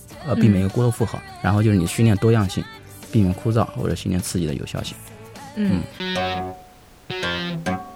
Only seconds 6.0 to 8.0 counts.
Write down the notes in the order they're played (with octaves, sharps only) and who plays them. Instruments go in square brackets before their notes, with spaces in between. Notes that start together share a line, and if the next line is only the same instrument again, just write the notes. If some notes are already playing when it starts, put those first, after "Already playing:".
Already playing: [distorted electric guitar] F#3
[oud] F#2
[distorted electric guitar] F#3
[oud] F2 [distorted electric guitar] F3
[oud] F#2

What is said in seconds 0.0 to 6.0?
呃，避免一个过度负荷，然后就是你训练多样性，避免枯燥或者训练刺激的有效性。嗯，